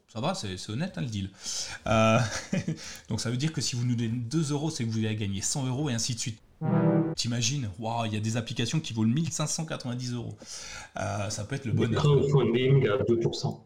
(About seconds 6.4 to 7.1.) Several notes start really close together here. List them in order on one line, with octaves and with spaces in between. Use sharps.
D#3 B2 G3 E3